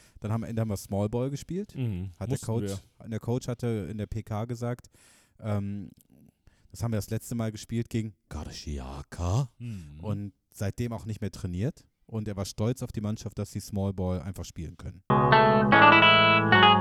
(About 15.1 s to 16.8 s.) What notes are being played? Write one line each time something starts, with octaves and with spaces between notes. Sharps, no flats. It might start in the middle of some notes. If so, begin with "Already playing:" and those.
Already playing: C#2 B2 G#3
A3
A2 E3 G#3 C#4
D4
E4
E4
G#2 F#3 F#4
G#4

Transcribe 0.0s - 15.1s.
Dann haben am Ende haben wir Small Ball gespielt. Mhm, Hat der Coach, wir. der Coach hatte in der PK gesagt, ähm, das haben wir das letzte Mal gespielt gegen Garciaka Mhm. und seitdem auch nicht mehr trainiert. Und er war stolz auf die Mannschaft, dass sie Small Ball einfach spielen können.